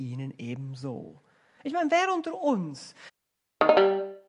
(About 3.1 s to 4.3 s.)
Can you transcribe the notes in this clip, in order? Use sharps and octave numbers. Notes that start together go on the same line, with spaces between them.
D#3
D#4
G3